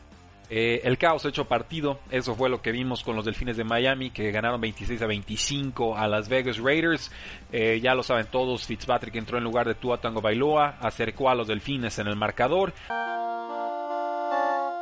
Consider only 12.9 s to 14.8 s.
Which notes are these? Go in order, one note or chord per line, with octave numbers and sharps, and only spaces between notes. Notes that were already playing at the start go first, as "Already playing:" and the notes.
Already playing: A#3 G5
F4
D4
F4
C#4 A5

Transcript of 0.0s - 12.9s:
Eh, el caos hecho partido, eso fue lo que vimos con los Delfines de Miami que ganaron 26 a 25 a Las Vegas Raiders. Eh, ya lo saben todos, Fitzpatrick entró en lugar de Tua Tango Bailoa, acercó a los Delfines en el marcador.